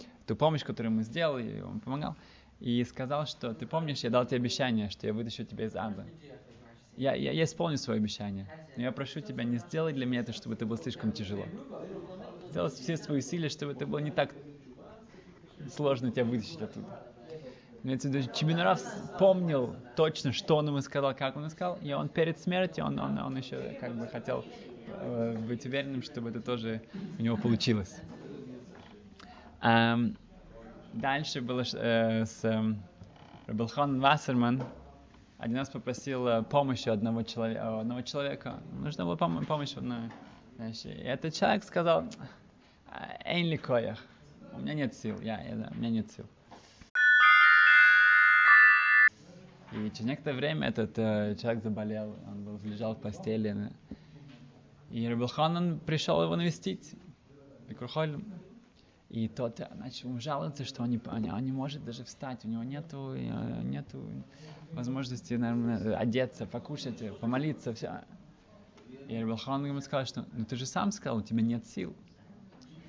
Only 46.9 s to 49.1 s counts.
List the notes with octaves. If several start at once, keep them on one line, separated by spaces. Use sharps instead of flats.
F#6 A6
D#6 F6 G6 C7 D7
F6 A#6
F#6 G#6 C7 E7
D6 A6 B6